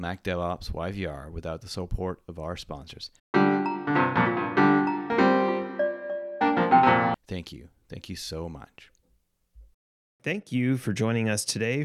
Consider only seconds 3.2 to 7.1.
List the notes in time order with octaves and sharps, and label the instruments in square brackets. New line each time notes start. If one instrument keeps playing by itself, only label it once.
[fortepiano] D3 G3 [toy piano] F4
[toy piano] A#5
[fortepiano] D3
[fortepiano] G2 C3 [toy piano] F4
[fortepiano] F2 A#2
[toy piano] F4
[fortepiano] G2
[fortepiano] D3 G3 [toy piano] F4
[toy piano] A#5
[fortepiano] A#3
[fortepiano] G3 C4 [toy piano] F4
[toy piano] F4
D5
D5
[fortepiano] A#3 D4 [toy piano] G5
[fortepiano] F3 A#3
[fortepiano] C3 F3 [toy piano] G5
[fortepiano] C3
F2 A#2